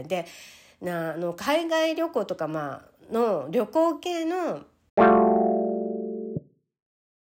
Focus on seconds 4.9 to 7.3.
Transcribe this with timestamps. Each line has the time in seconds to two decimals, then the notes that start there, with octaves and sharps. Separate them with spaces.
4.97 G3 A3 F4 F#4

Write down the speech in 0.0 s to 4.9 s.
で、な、あの、海外旅行とか、まあ、の旅行系の